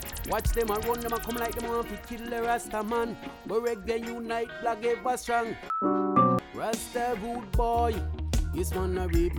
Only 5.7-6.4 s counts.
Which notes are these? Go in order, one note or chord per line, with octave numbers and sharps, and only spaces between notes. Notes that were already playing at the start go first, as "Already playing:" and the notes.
Already playing: E6
G3 D4 F#4
B2 F#3 C4 D6